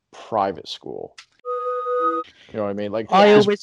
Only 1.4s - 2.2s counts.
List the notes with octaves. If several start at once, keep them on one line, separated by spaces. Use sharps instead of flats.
B4 D#6
B4
B4
E4